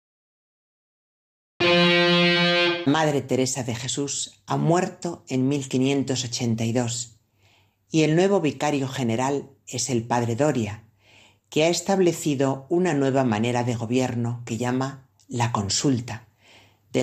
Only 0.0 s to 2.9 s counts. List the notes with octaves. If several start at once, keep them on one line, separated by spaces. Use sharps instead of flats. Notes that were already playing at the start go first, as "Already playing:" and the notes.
F4 C5